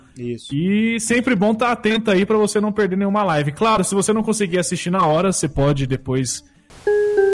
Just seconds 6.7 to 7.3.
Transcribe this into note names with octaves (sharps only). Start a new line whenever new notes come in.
G#4
G4